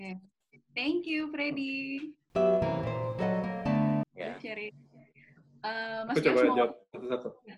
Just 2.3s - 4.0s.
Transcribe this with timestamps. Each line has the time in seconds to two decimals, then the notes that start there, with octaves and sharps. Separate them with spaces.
2.35 F#3 B3 G4 E5
2.62 C3 E3 A#3 C#4
2.83 A#2 C5
3.19 F#3 G3 A4 C#5 D#5 F#5
3.44 A#3
3.65 D3 A3 B3 D5 A5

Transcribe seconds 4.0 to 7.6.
Ya. Yeah. Uh, Mas Aku coba jawab satu-satu.